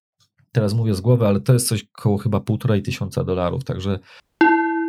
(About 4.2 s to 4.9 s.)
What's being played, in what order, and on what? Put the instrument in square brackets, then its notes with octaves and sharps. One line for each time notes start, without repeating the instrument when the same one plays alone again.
[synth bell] E4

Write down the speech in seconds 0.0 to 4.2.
teraz mówię z głowy, ale to jest coś koło chyba półtorej tysiąca dolarów, także